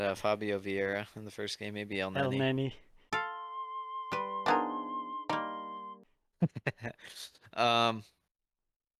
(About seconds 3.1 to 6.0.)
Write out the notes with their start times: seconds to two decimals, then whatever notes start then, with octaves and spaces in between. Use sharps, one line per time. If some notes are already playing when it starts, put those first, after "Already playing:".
3.13 A4 F5 C6
4.12 G3 B4
4.46 F3 B3 D4 D#4 G#4 A#4
5.29 G3 A#3 D#4 C6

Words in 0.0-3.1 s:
uh, Fabio Vieira in the first game, maybe El El Neni.